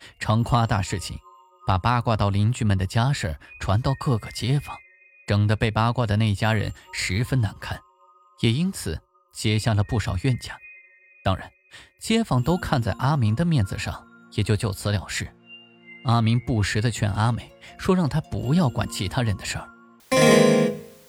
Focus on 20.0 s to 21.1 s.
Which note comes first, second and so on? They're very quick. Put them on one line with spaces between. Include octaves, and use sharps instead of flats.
C4 D#3 A#3 G#3 E3